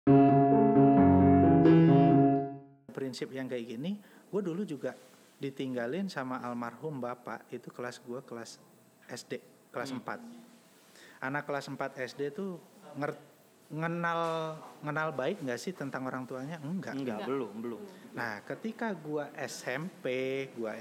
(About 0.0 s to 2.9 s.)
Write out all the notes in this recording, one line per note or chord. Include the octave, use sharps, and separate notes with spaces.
C#3
C#3
A3
C#3
F#2
C#3
E3
E3
C#3
C#3